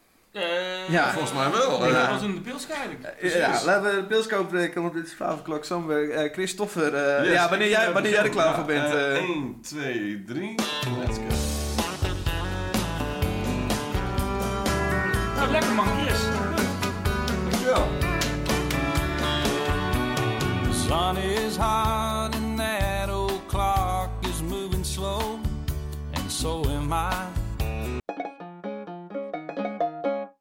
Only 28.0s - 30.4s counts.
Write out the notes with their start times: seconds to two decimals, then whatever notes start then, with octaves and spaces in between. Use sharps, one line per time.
28.09 G#5
28.17 C#4 F#5
28.25 G#5
28.40 F3
28.64 G#3 C#4
28.87 F3
29.10 G#3 C#4
29.34 D#3 F#5
29.49 G#5
29.57 G#3 C#4
29.65 F#5
29.80 D#3 F5
30.04 G#3 C#4